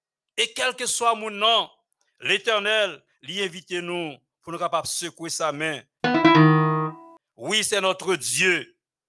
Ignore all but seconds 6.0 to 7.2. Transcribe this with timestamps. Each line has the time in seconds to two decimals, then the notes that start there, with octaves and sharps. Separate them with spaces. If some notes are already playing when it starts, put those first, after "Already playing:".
6.04 B3
6.14 E4
6.24 E4
6.35 D#3